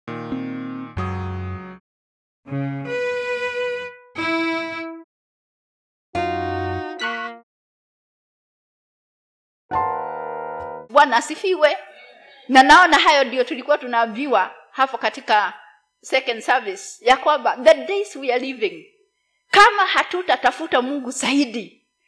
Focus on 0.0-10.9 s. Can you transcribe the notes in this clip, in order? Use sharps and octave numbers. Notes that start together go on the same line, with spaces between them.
A#2 D#3
C4
C#2 F#2 F#3 D#6
C#3
B4
E4
F#2 D#4 F4 F#4
A#3 C#6 F#6 B6
D#2 A#4 B4 F#5 A5 C6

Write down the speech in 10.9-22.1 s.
Bwana asifiwe. Na naona hayo ndio tulikuwa tunaambiwa hapo katika second service ya kwamba the days we are living kama hatutatafuta mungu zaidi